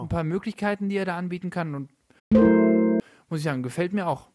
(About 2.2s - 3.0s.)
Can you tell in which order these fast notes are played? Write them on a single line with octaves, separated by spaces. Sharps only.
A3 C5 A#4 E4 F#3